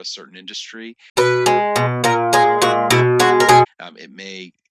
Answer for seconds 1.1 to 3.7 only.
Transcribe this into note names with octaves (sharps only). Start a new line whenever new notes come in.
B2 B4
G#3
B2
A#2 A#4
G#3 G#4
A#2 F#4
B2 E4
G#3 F#4
A#4
B2 G#4